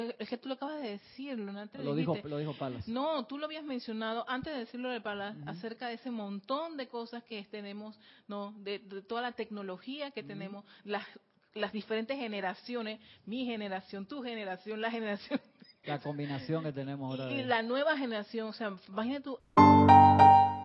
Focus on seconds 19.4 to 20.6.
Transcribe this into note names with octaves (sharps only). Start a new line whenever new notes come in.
G1 G2 D3 A5 C6
G5 A#5
G5 A#5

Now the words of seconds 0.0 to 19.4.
es que tú lo acabas de decir. Lo dijo, dijiste. lo dijo Palas. No, tú lo habías mencionado antes de decirlo de Palas acerca de ese montón de cosas que tenemos, no, de, de toda la tecnología que tenemos, las las diferentes generaciones, mi generación, tu generación, la generación La combinación que tenemos ahora. y de- la nueva generación, o sea, imagínate tú,